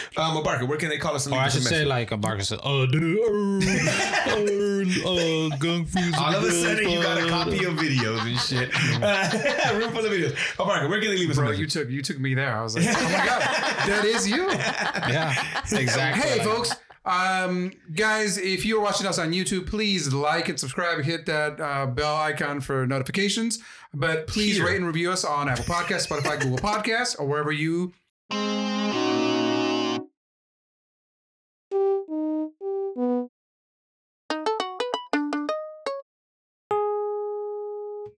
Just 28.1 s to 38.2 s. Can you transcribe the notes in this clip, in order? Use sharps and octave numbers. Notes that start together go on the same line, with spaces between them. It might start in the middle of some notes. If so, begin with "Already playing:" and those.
G#3 C4
A#2 C#4 D#4 F#4
G4
D#4
G4
B3
D#4
A4
F#4
B4
B5
D4
D4
D#5
C#5
G#4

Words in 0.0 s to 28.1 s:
Um, Barker, where can they call us? and Or I should say, like Abarca said, oh, dude, uh, uh, uh, Kung Fu Super All of a sudden, you got a copy of videos and shit. Uh, room full of videos. Oh, Barker, where can they leave us? a Bro, you took you took me there. I was like, oh my god, that is you. Yeah, exactly. Hey, folks. Um, guys, if you're watching us on YouTube, please like and subscribe. Hit that uh, bell icon for notifications. But please Here. rate and review us on Apple Podcasts, Spotify, Google Podcasts, or wherever you.